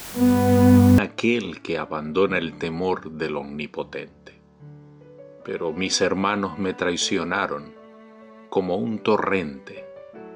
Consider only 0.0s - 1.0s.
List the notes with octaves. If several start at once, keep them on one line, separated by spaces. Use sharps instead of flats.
G2 B3